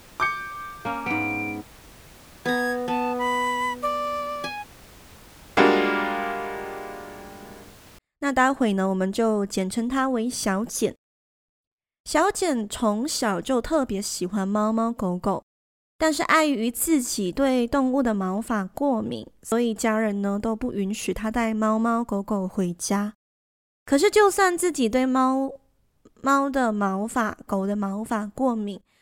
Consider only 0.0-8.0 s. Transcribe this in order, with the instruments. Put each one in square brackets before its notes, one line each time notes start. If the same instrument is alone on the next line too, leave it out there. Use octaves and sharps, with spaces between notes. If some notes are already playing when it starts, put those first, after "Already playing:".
[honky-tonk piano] D6 G6 C#7
[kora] A#3 C#4
[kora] G#2 B3 [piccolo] D7
[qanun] B3 A#5 [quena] G#6
[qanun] B3 [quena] A5
[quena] B5
D5
[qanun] G#5
[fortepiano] G3 G#3 A#3 D4 F4 F#4